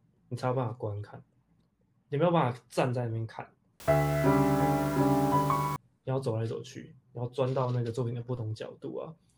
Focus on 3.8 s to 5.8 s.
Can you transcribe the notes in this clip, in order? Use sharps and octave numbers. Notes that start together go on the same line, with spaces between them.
D2 E5
C#3 G3 D4
D2
C#3 G3 D4
D2 B5
C#6